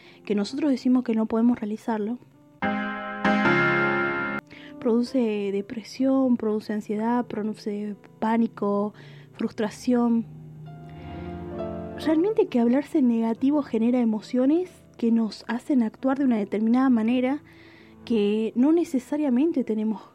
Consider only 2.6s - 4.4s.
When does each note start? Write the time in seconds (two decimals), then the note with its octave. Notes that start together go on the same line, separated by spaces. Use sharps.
2.62 G#3 C4
3.25 G#3 C4
3.45 C#3 F3